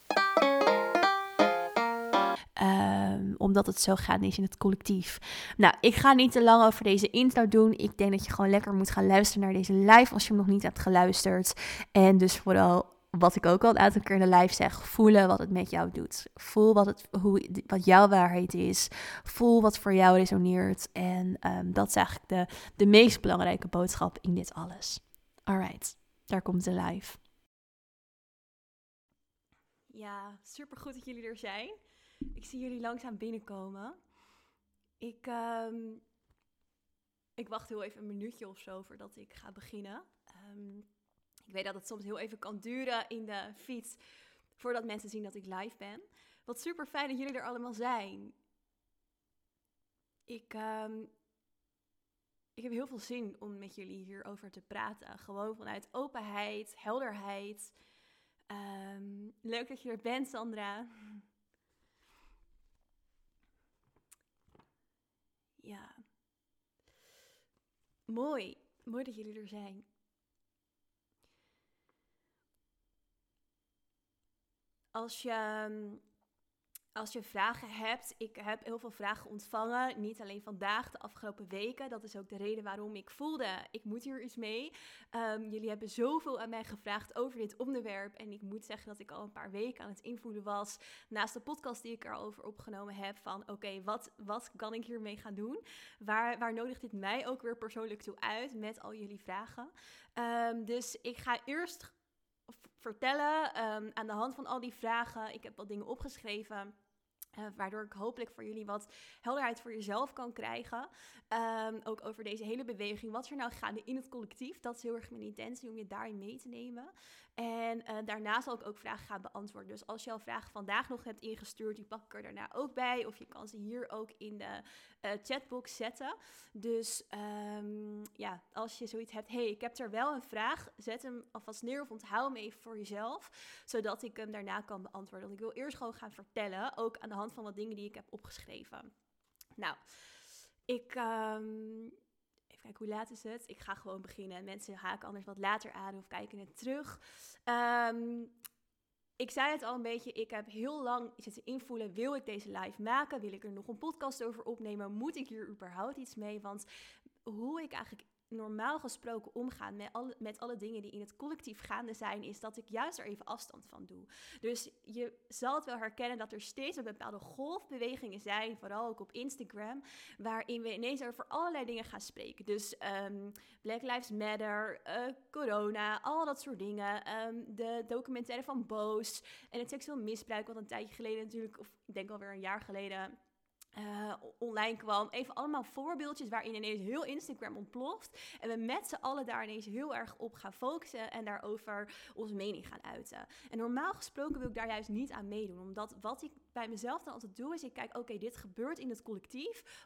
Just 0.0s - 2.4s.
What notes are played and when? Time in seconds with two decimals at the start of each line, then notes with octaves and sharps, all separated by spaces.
0.10 G#5
0.16 G4 G5
0.37 E5
0.42 C#4 C#5
0.61 G#4
0.67 F3 G#3 A#4
0.95 F4
1.03 G4
1.39 F3 G#3 F4 G#4
1.76 A#3 A#4
2.13 G3 C#4 F4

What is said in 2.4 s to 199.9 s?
Um, omdat het zo gaat is in het collectief. Nou, ik ga niet te lang over deze intro doen. Ik denk dat je gewoon lekker moet gaan luisteren naar deze live als je hem nog niet hebt geluisterd. En dus vooral wat ik ook al een aantal keer in de live zeg, voelen wat het met jou doet. Voel wat, het, hoe, wat jouw waarheid is. Voel wat voor jou resoneert. En um, dat is eigenlijk de, de meest belangrijke boodschap in dit alles. Alright, daar komt de live. Ja, super goed dat jullie er zijn. Ik zie jullie langzaam binnenkomen. Ik, um, ik wacht heel even een minuutje of zo voordat ik ga beginnen. Um, ik weet dat het soms heel even kan duren in de fiets voordat mensen zien dat ik live ben. Wat super fijn dat jullie er allemaal zijn. Ik, um, ik heb heel veel zin om met jullie hierover te praten. Gewoon vanuit openheid, helderheid. Um, leuk dat je er bent, Sandra. Ja. Mooi. Mooi dat jullie er zijn. als je, ehm, als je vragen hebt, ik heb heel veel vragen ontvangen. Niet alleen vandaag, de afgelopen weken. Dat is ook de reden waarom ik voelde, ik moet hier iets mee. Um, jullie hebben zoveel aan mij gevraagd over dit onderwerp. En ik moet zeggen dat ik al een paar weken aan het invoelen was. Naast de podcast die ik erover opgenomen heb. Van oké, wat, wat kan ik hiermee gaan doen? Waar, waar nodigt dit mij ook weer persoonlijk toe uit met al jullie vragen? Um, dus ik ga eerst vertellen um, aan de hand van al die vragen. Ik heb wat dingen opgeschreven. Uh, waardoor ik hopelijk voor jullie wat helderheid voor jezelf kan krijgen. Um, ook over deze hele beweging. Wat er nou gaande in het collectief? Dat is heel erg mijn intentie om je daarin mee te nemen. En uh, daarna zal ik ook vragen gaan beantwoorden. Dus als je al vragen vandaag nog hebt ingestuurd, die pak ik er daarna ook bij. Of je kan ze hier ook in de uh, chatbox zetten. Dus um, ja, als je zoiets hebt, hey, ik heb er wel een vraag. Zet hem alvast neer of onthoud hem even voor jezelf. Zodat ik hem daarna kan beantwoorden. Want ik wil eerst gewoon gaan vertellen, ook aan de hand van wat dingen die ik heb opgeschreven. Nou, ik. Um, kijken, hoe laat is het? Ik ga gewoon beginnen. Mensen haken anders wat later aan of kijken het terug. Um, ik zei het al een beetje, ik heb heel lang zitten invoelen, wil ik deze live maken? Wil ik er nog een podcast over opnemen? Moet ik hier überhaupt iets mee? Want hoe ik eigenlijk normaal gesproken omgaan met alle, met alle dingen die in het collectief gaande zijn, is dat ik juist er even afstand van doe. Dus je zal het wel herkennen dat er steeds een bepaalde golfbewegingen zijn, vooral ook op Instagram, waarin we ineens over allerlei dingen gaan spreken. Dus um, Black Lives Matter, uh, corona, al dat soort dingen. Um, de documentaire van Boos en het seksueel misbruik, wat een tijdje geleden natuurlijk, of ik denk alweer een jaar geleden uh, online kwam. Even allemaal voorbeeldjes waarin ineens heel Instagram ontploft. En we met z'n allen daar ineens heel erg op gaan focussen en daarover onze mening gaan uiten. En normaal gesproken wil ik daar juist niet aan meedoen. Omdat wat ik bij mezelf dan altijd doe, is ik kijk, oké, dit gebeurt in het collectief.